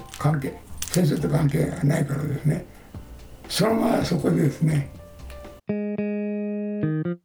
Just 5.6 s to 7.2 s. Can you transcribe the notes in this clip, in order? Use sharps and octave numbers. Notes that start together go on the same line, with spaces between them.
G#3
G#3
D#3
F3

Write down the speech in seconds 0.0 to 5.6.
関係先生と関係がないからですね。そのままそこでですね